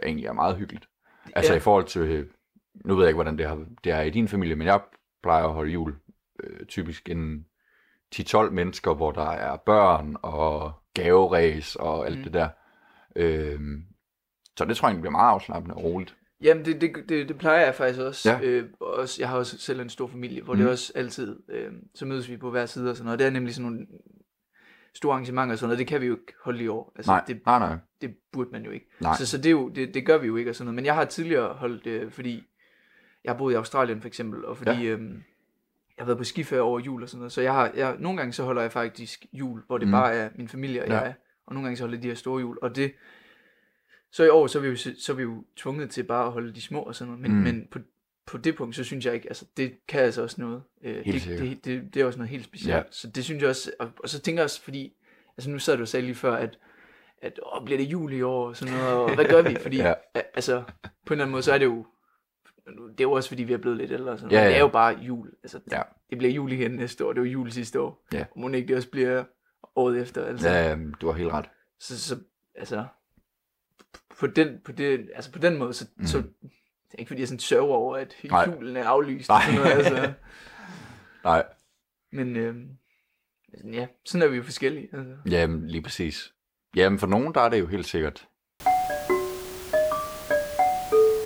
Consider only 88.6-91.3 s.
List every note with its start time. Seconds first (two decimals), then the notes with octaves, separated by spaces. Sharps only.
88.66 F#5
88.90 D5
89.10 F#4
89.73 D#5
89.92 D6
90.31 D5
90.59 F#5
90.92 A4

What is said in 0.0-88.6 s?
egentlig er meget hyggeligt. Altså Ja. i forhold til, nu ved jeg ikke, hvordan det, har, det er i din familie, men jeg plejer at holde jul øh, typisk en 10-12 mennesker, hvor der er børn og gaveræs og alt Mm. det der. Øh, så det tror jeg egentlig bliver meget afslappende og roligt. Jamen, det, det, det, det plejer jeg faktisk også. Ja. Øh, også. Jeg har også selv en stor familie, hvor. Mm. det også altid, øh, så mødes vi på hver side og sådan noget. Det er nemlig sådan nogle store arrangementer og sådan noget. Det kan vi jo ikke holde i år. Altså, Nej, det, nej, nej. det burde man jo ikke. Nej. Så, så det, er jo, det, det gør vi jo ikke og sådan noget. Men jeg har tidligere holdt, øh, fordi jeg har boet i Australien for eksempel, og fordi ja. øhm, jeg har været på skiferie over jul og sådan noget. Så jeg har, jeg, nogle gange så holder jeg faktisk jul, hvor det mm. Bare er min familie og Ja. jeg. Og nogle gange så holder jeg de her store jul. Og det, så i år, så er vi jo, så er vi jo tvunget til bare at holde de små og sådan noget. Men. Mm. men på, på det punkt, så synes jeg ikke, altså det kan altså også noget. Øh, Helt det, det, det, det, er også noget helt specielt. Ja. Så det synes jeg også, og, og så tænker jeg også, fordi, altså nu sad du og sagde lige før, at at åh, bliver det jul i år og sådan noget, og hvad gør vi? Fordi, ja. Altså, på en eller anden måde, så er det jo, det er jo også fordi, vi er blevet lidt ældre, og sådan Ja, noget. ja. det er jo bare jul. Altså, Ja. det bliver jul igen næste år, det var jul sidste år. Ja. Og må ikke det også bliver året efter, altså. Ja, du har helt ret. Så, så, altså, på den, på det, altså på den måde, så. Mm. så det er ikke fordi, jeg sådan sørger over, at julen er aflyst. Nej. Og sådan noget, altså. Nej, Men sådan, ja, sådan er vi jo forskellige. Altså. jamen lige præcis. Jamen for nogen, der er det jo helt sikkert